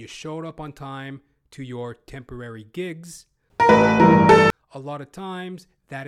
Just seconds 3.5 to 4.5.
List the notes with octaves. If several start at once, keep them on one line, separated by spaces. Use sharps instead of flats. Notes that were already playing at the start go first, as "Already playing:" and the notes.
A#4
A1 B4
G2 E3 A#4
A4